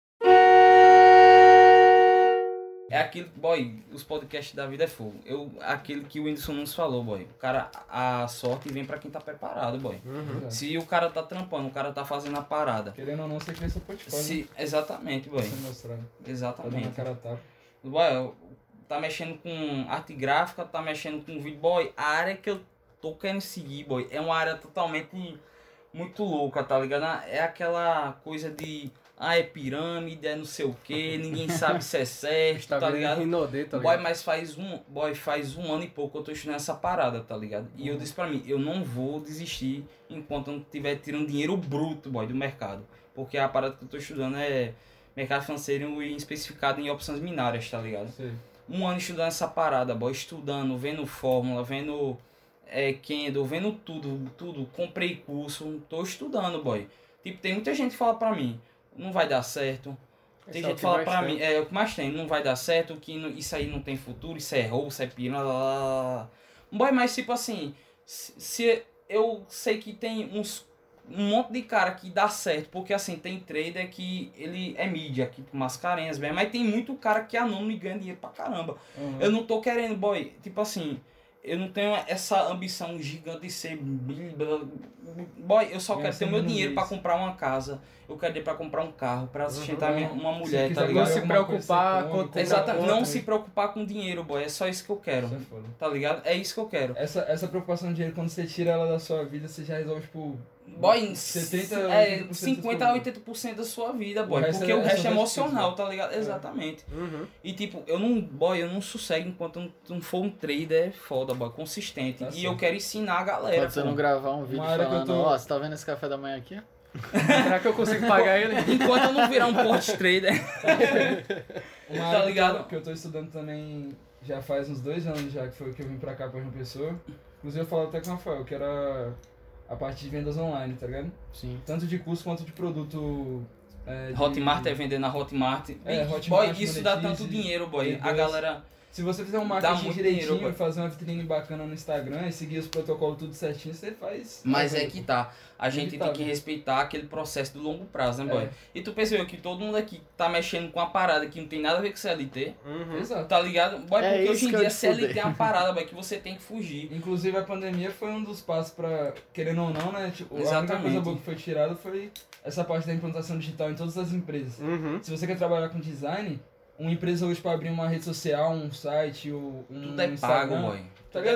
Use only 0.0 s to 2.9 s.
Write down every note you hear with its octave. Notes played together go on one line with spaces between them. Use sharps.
F#4 A#4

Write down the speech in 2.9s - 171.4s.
É aquele, boy, os podcasts da vida é fogo. Eu, aquele que o Whindersson Nunes falou, boy. O cara, a sorte vem pra quem tá preparado, boy. Uhum. Se o cara tá trampando, o cara tá fazendo a parada. Querendo ou não, você cresce o portfólio. né? Se, exatamente, boy. Tá Exatamente. cara a tapa. Boy, tá mexendo com arte gráfica, tá mexendo com vídeo. Boy, a área que eu tô querendo seguir, boy, é uma área totalmente muito louca, tá ligado? É aquela coisa de. Ah, é pirâmide, é não sei o que, ninguém sabe se é certo, Tá, tá vendo ligado? Rinodê, tá Boy, ligado? mas faz um, boy, faz um ano e pouco que eu tô estudando essa parada, tá ligado? E eu disse pra mim, eu não vou desistir enquanto eu não estiver tirando dinheiro bruto, boy, do mercado. Porque a parada que eu tô estudando é mercado financeiro e especificado em opções binárias, tá ligado? Sei. Um ano estudando essa parada, boy, estudando, vendo fórmula, vendo é, Kendall, vendo tudo, tudo. Comprei curso, tô estudando, boy. Tipo, tem muita gente que fala pra mim, não vai dar certo. Tem Esse é gente que que fala pra tem. mim, é o que mais tem, não vai dar certo, que não- isso aí não tem futuro, isso é roubo, isso é pirâmide, lá, lá, lá, lá. Boy, mas tipo assim, se, se eu sei que tem uns um monte de cara que dá certo, porque assim, tem trader que ele é mídia, que mascarenhas, bem, mas tem muito cara que é anônimo e ganha dinheiro pra caramba. Uhum. Eu não tô querendo, boy, tipo assim, eu não tenho essa ambição gigante de ser. Boy, eu só Ganhar quero ter o meu no dinheiro pra mês. comprar uma casa, eu quero dinheiro pra comprar um carro, pra sustentar minha- uma Se mulher, tá Não ligado? se alguma coisa, preocupar com ter Exato, conta, não se preocupar com dinheiro, boy, é só isso que eu quero, Isso é foda. tá ligado? É isso que eu quero. Essa, essa preocupação de dinheiro, quando você tira ela da sua vida, você já resolve, tipo. Boy, 70, é 80% 50 a 80% da sua vida, boy. resto porque é- o é resto é só emocional, difícil, tá ligado? Exatamente. Uhum. E tipo, eu não, boy, eu não sossego enquanto não, não for um trader foda, boy, consistente. Tá e certo. eu quero ensinar a galera. Pode você não gravar um vídeo falando, tô- ó, você tá vendo esse café da manhã aqui? Será que eu consigo pagar ele? Enquanto eu não virar um porte trader. Uma Tá ligado? Que eu tô estudando também já faz uns dois anos já, que foi que eu vim pra cá pra João Pessoa. Inclusive eu falo até com o Rafael, que era a parte de vendas online, tá ligado? Sim. Tanto de curso quanto de produto. É, de- Hotmart é vender na Hotmart. É, Hotmart, boy, isso dá monetize, tanto dinheiro, boy. A galera. Se você fizer um marketing muito direitinho, dinheiro, fazer uma vitrine bacana no Instagram e seguir os protocolos tudo certinho, você faz. Mas é que tá. A gente tem que respeitar aquele processo do longo prazo, né, boy? É. E tu percebeu que todo mundo aqui tá mexendo com uma parada que não tem nada a ver com CLT. Uhum. Exato. Tá ligado? Boy, É porque isso hoje em que dia. CLT é uma parada, boy, que você tem que fugir. Inclusive a pandemia foi um dos passos pra, querendo ou não, né? Tipo, a única Exatamente. coisa boa que foi tirada foi essa parte da implantação digital em todas as empresas. Uhum. Se você quer trabalhar com design, uma empresa hoje pra abrir uma rede social, um site, ou um Tudo é pago, Instagram, boy. Tá Tudo ligado?